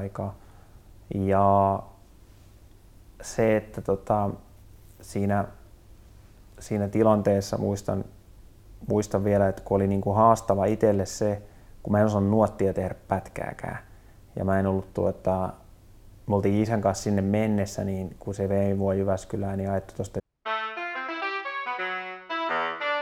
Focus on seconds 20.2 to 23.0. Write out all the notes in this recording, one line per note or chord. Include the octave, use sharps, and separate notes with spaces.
A3
F4
C4
E4
G4
C#5
B3
F#3
E4
E2
D4